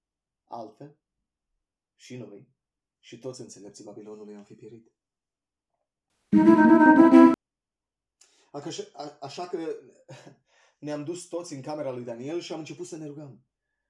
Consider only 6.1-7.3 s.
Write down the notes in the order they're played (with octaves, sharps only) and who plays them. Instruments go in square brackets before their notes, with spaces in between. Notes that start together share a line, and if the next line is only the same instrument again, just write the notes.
[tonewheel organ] G#3 [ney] D#4
[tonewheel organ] A3 [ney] E4
[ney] D#4
[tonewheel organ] A#3
[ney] E4
D#4
[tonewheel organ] C4
[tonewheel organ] C4 [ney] E4
[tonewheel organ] C4 [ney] E4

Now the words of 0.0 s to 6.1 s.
Altfel, și noi și toți înțelepții Babilonului am fi pierit.